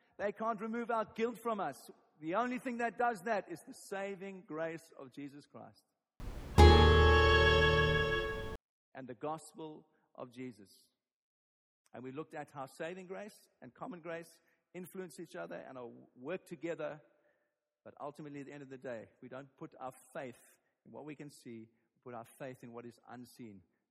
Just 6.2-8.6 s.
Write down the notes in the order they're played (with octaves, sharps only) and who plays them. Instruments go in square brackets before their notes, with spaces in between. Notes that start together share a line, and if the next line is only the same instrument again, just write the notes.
[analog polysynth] D#2 [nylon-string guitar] A#2 G#4 [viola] A4 C#5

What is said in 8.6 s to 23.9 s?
and the gospel of Jesus. And we looked at how saving grace and common grace influence each other and work together. But ultimately, at the end of the day, we don't put our faith in what we can see, we put our faith in what is unseen